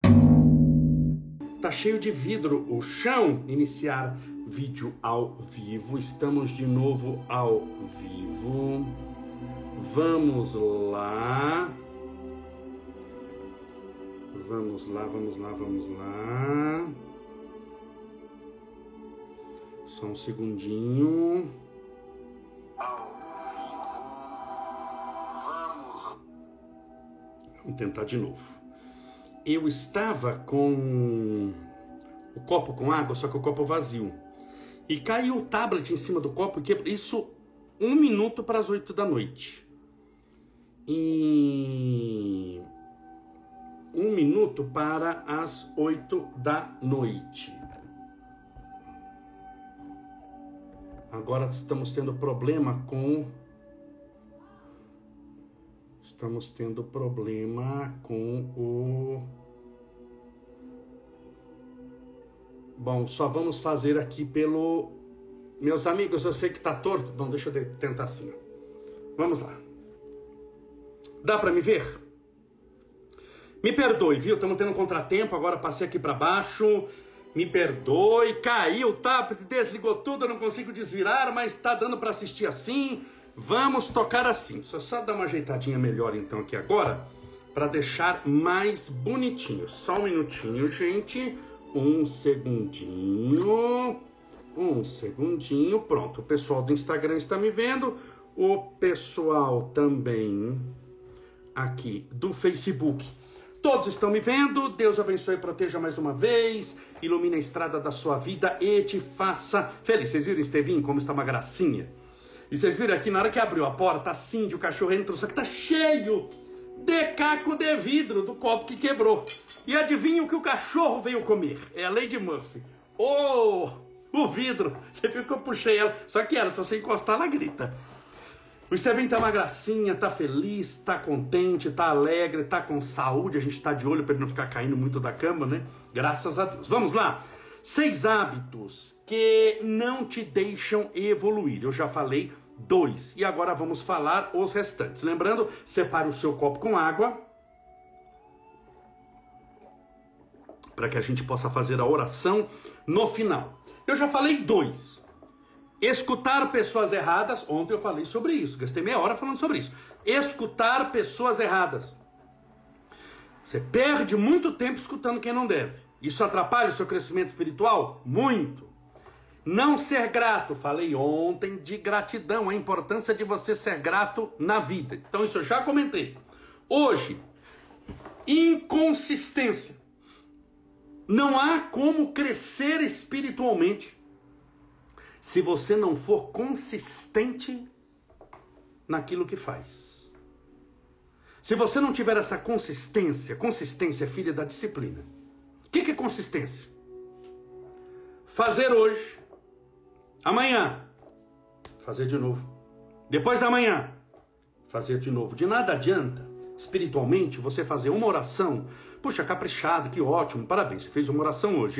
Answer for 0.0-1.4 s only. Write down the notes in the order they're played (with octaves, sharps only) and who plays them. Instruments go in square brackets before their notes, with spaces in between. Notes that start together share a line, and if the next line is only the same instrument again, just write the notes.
[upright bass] G1 D#2